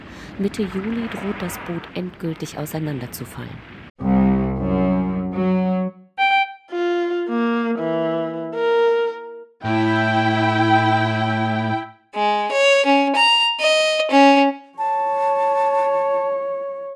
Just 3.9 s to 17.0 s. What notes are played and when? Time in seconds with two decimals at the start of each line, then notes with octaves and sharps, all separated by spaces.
4.01 C2
4.58 F#2
5.33 F#3
6.18 G5
6.71 F4
7.29 A#3
7.79 E3
8.54 A#4
9.65 A2 E4 G5
12.15 G#3
12.52 C#5
12.86 C#4
13.16 A#5
13.60 D#5
14.11 C#4
14.78 C#5 A5